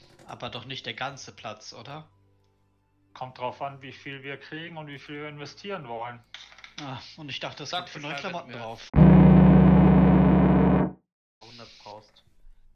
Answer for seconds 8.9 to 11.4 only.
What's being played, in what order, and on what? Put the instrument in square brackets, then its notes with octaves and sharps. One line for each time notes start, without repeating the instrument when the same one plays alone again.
[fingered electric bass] C#2 D#3 F#3